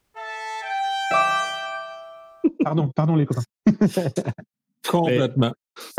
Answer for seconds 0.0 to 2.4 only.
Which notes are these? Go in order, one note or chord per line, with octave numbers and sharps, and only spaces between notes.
A4 E5 A5
G5
E5 D6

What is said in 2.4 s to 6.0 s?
Pardon, pardon, les copains. Complètement.